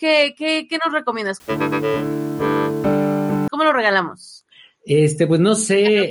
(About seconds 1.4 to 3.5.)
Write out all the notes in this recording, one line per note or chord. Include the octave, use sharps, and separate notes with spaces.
A2 D3 A3 E4
G2
G2
A2
D3 A3 E4
G2 D3 A3 E4
D3 G3 D4 A4
D3 G3 D4 A4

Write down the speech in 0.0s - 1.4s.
¿Qué, qué, qué nos recomiendas?